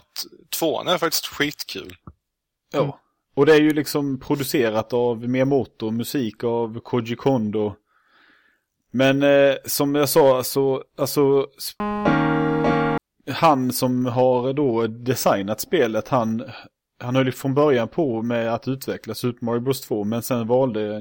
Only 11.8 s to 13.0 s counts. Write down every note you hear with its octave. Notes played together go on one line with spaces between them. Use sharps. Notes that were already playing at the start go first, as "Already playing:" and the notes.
Already playing: G#3
D#3 A#3 C#4
D#3 A#3 C#4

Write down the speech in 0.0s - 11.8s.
att tvåan är faktiskt skitkul. Ja. Mm. Och det är ju liksom producerat av Miyamoto, musik av Koji Kondo. Men eh, som jag sa, alltså, alltså